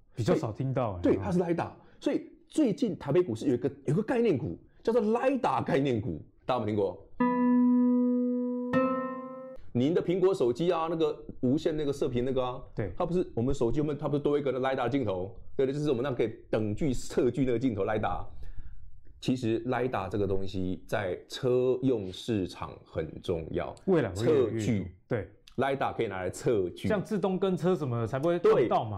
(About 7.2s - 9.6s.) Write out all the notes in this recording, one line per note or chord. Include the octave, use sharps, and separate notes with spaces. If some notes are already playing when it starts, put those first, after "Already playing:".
Already playing: B3
C4